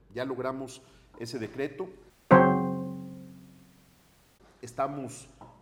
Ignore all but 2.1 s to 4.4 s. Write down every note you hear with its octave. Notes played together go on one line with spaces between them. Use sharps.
C#3 F#3 C4 C5 C#5